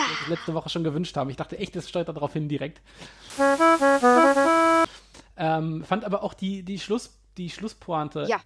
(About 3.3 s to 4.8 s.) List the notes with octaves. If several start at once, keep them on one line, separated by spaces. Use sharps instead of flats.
C#4
E4
C#4
B3
E4
C#4
C#4
E4